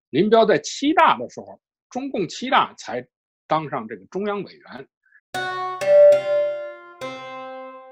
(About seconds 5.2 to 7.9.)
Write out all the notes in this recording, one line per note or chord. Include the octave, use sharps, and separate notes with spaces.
F#4
G3
F4
C4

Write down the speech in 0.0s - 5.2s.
林彪在七大的时候，中共七大才当上这个中央委员，